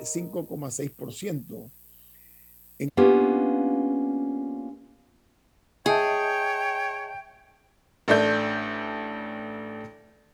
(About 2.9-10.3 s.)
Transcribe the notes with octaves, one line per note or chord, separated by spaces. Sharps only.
A#3 B3 C#4 D4 F4 G4
G#4 C#5 D#5 E5 G5 A5
A1 A3 D4 E5 G6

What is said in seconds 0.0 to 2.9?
5,6%. En